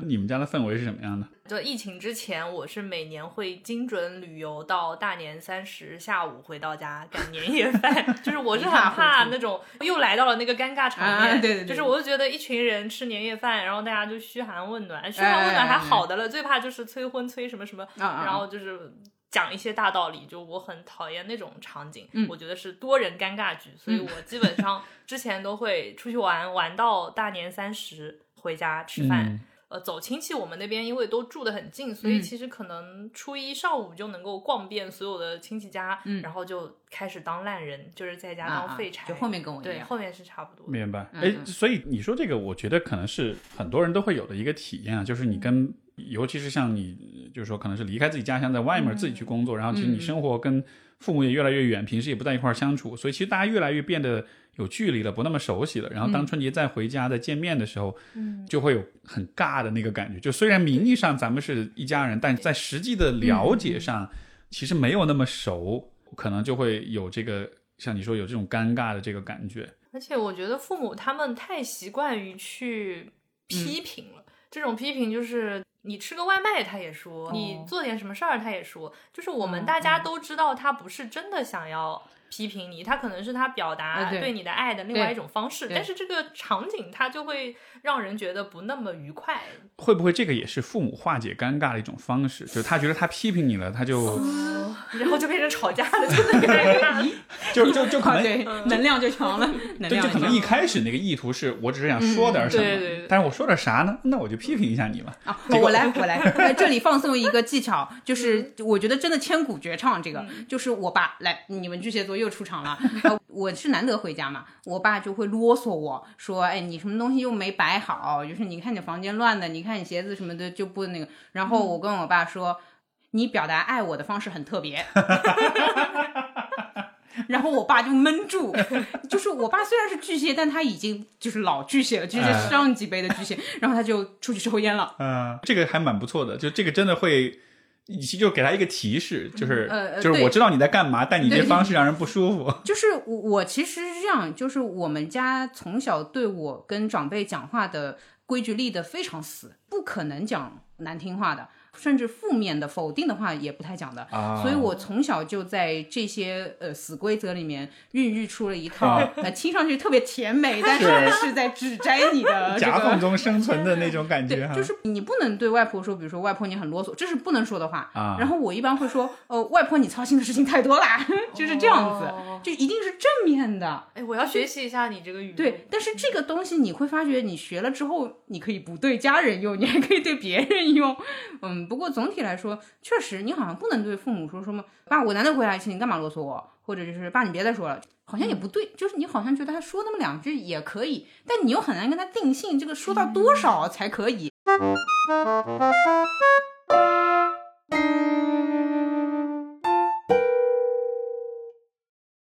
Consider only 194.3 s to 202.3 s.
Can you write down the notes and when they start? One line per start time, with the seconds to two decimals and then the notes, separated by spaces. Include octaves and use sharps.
194.48 G4
194.59 G2
194.75 F6
194.88 D#6
195.08 D#4
195.24 A3
195.46 A#2
195.59 C4
195.71 F5
195.86 E4
196.04 E6
196.21 C#5
196.70 F4 D5 F5 E6
197.72 D4 D#4 C7
199.64 F4 A5
200.09 A#4 B4 G5